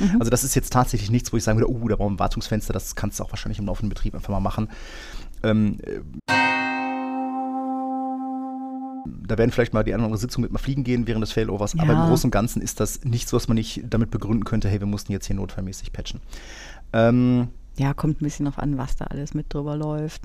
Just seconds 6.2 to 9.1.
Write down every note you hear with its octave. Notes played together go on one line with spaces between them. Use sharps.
C4 D#4 F#4 C5